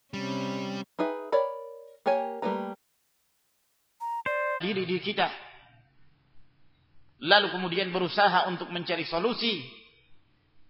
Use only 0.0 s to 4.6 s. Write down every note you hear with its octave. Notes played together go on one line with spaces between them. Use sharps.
C3 G3 C#4
D#4 G#4 B4 E5
A#4 C#5 D5 B5
A#3 G4 A#4 C#5 G#5
G3 A3 A#3 B4 A#5
A#5
C5 D5